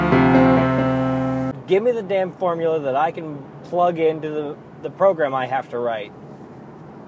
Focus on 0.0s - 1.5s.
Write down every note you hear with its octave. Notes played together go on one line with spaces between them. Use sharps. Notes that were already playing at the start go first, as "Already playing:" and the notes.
Already playing: D2 F3
C3
C4
C3
C4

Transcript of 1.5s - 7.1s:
give me the damn formula that I can plug into the, the program I have to write.